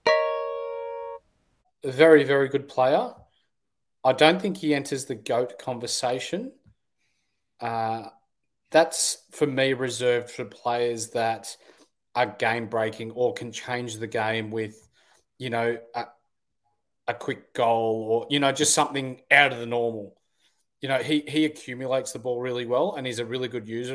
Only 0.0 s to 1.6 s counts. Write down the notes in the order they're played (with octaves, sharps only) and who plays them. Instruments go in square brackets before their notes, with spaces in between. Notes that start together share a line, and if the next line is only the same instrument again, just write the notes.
[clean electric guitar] A#4 C#5 [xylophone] D#5 B6